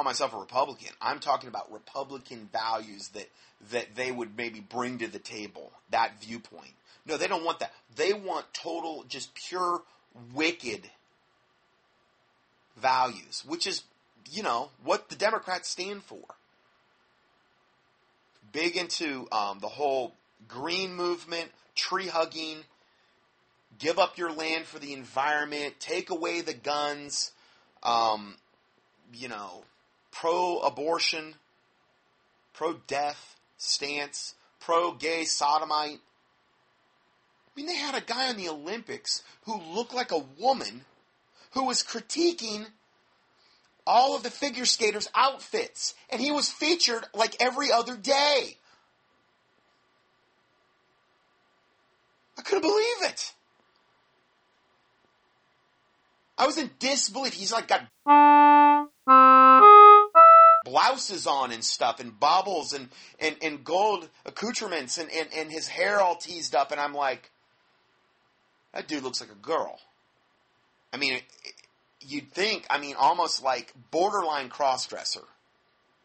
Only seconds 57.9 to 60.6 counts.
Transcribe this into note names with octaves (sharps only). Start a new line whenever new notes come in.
D4
C4
G#4
E5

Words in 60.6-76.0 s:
blouses on and stuff and baubles and, and, and gold accoutrements and, and, and his hair all teased up. And I'm like, that dude looks like a girl. I mean, you'd think, I mean, almost like borderline crossdresser.